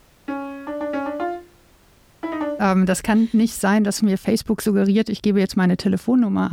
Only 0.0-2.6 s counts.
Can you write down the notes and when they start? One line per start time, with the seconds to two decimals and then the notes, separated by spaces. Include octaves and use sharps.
0.28 C#4
0.67 D4
0.81 D4
0.93 C#4
1.06 D4
1.20 F4
2.23 E4
2.32 D#4
2.41 D4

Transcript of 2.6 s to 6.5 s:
ähm, das kann nicht sein, dass mir Facebook suggeriert, ich gebe jetzt meine Telefonnummer